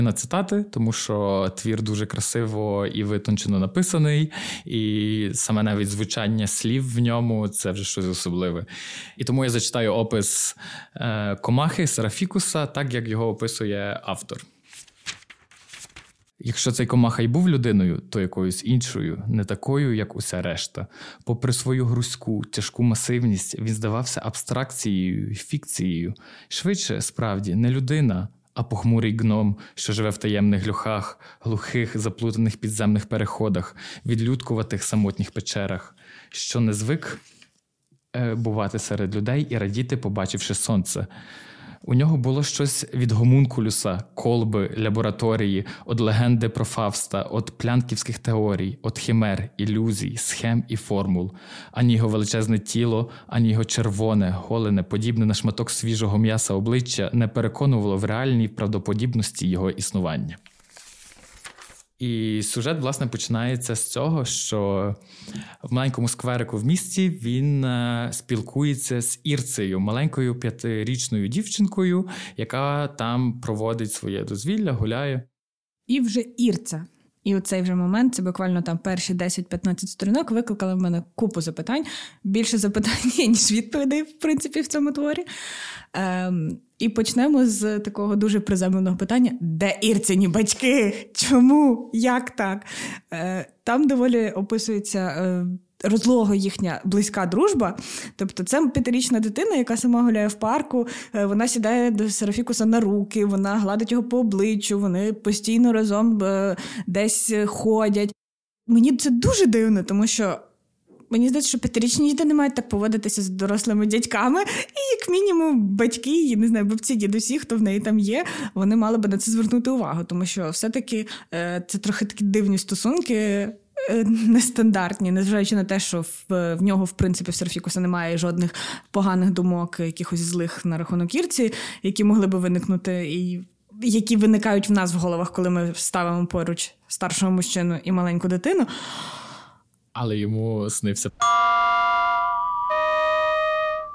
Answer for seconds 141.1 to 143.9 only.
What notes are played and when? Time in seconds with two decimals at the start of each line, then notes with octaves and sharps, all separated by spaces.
141.22 F5 B5 D6
142.71 D#5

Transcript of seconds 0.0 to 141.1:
на цитати, тому що твір дуже красиво і витончено написаний, і саме навіть звучання слів в ньому це вже щось особливе. І тому я зачитаю опис е, комахи Серафікуса, так як його описує автор. Якщо цей комаха й був людиною, то якоюсь іншою, не такою, як уся решта. Попри свою грузьку, тяжку масивність, він здавався абстракцією, фікцією. Швидше, справді, не людина, а похмурий гном, що живе в таємних глюхах, глухих, заплутаних підземних переходах, відлюдкуватих самотніх печерах, що не звик е, бувати серед людей і радіти, побачивши сонце. У нього було щось від гомункулюса, колби, лабораторії, від легенди про Фавста, від плянківських теорій, від химер, ілюзій, схем і формул, ані його величезне тіло, ані його червоне, голене, подібне на шматок свіжого м'яса обличчя не переконувало в реальній правдоподібності його існування. І сюжет, власне, починається з цього, що в маленькому скверику в місті він е, спілкується з Ірцею, маленькою п'ятирічною дівчинкою, яка там проводить своє дозвілля, гуляє. І вже Ірця. І у цей вже момент, це буквально там перші 10-15 сторінок, викликали в мене купу запитань. Більше запитань, ніж відповідей, в принципі, в цьому творі. Ем, І почнемо з такого дуже приземленого питання: де Ірцині батьки? Чому? Як так? Е, Там доволі описується. Е, розлого їхня близька дружба. Тобто, це п'ятирічна дитина, яка сама гуляє в парку, е, вона сідає до Серафікуса на руки, вона гладить його по обличчю, вони постійно разом десь ходять. Мені це дуже дивно, тому що. Мені здається, що п'ятирічні діти не мають так поводитися з дорослими дядьками, і, як мінімум, батьки, не знаю, бабці, дідусі, хто в неї там є, вони мали би на це звернути увагу, тому що все-таки е, це трохи такі дивні стосунки е, нестандартні, незважаючи на те, що в, в нього, в принципі, в Серфікуса немає жодних поганих думок, якихось злих на рахунок Ірці, які могли би виникнути, і які виникають в нас в головах, коли ми ставимо поруч старшого мужчину і маленьку дитину. Але йому снився